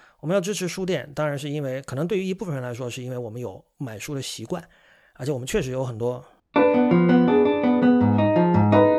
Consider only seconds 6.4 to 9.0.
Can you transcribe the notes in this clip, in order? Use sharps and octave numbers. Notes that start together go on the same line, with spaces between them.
D4 B4
B3
F3
B3
D4 G#4
D4
B3
B3
G#2
D#4
F3
G#2
D#4 B4